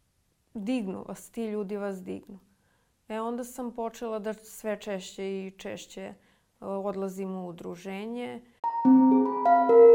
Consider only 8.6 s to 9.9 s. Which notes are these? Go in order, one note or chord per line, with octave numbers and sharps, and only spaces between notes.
A#5
C4
G#4
B5
F5
A#4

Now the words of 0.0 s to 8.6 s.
dignu vas, ti ljudi vas dignu. E onda sam počela da sve češće i češće e, odlazim u udruženje.